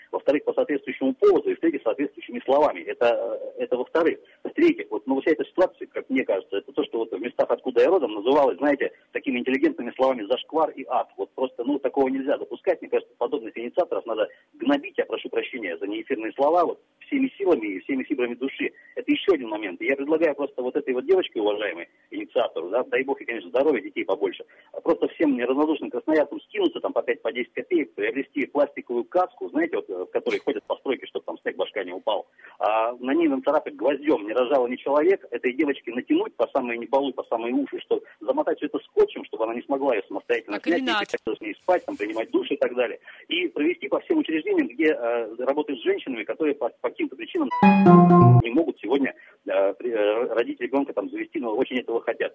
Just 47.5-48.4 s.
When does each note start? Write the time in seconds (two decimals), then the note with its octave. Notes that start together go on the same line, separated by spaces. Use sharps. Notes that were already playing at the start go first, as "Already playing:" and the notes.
Already playing: B5
47.63 G3 G#5
47.86 F3 F4
48.10 F4
48.21 B2